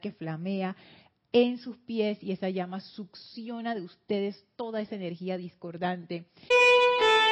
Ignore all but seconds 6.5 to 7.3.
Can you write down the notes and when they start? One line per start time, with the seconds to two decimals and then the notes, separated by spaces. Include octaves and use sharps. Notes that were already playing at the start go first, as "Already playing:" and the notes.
Already playing: B4
6.99 A4